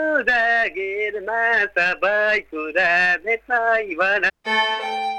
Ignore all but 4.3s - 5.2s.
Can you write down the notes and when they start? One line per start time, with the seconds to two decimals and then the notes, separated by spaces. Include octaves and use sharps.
4.45 A3 A4
4.81 G5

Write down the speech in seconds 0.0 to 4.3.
जागिरमा सबै कुरा भेटमै